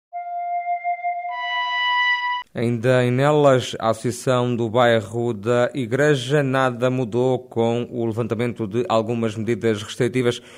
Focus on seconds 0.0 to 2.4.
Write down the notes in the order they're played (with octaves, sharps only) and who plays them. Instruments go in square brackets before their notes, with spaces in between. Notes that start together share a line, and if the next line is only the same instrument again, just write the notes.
[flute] F5
[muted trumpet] B5